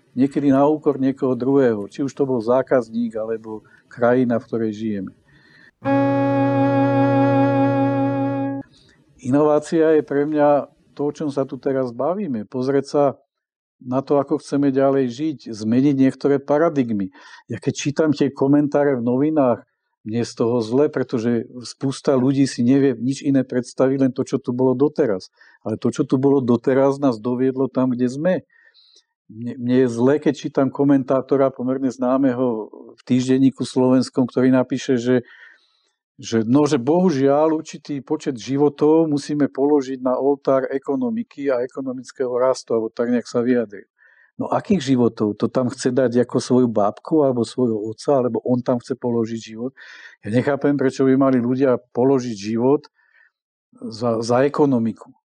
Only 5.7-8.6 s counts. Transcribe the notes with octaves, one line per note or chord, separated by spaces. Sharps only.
B2 C#4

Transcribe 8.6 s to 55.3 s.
Inovácia je pre mňa to, o čom sa tu teraz bavíme. Pozrieť sa na to, ako chceme ďalej žiť, zmeniť niektoré paradigmy. Ja keď čítam tie komentáre v novinách, mne je z toho zle, pretože spústa ľudí si nevie nič iné predstaviť, len to, čo tu bolo doteraz. Ale to, čo tu bolo doteraz, nás doviedlo tam, kde sme. Mne, mne je zle, keď čítam komentátora pomerne známeho v týždenníku slovenskom, ktorý napíše, že že, no, že bohužiaľ určitý počet životov musíme položiť na oltár ekonomiky a ekonomického rastu, alebo tak nejak sa vyjadri. No akých životov? To tam chce dať ako svoju bábku alebo svojho otca, alebo on tam chce položiť život? Ja nechápem, prečo by mali ľudia položiť život za, za ekonomiku.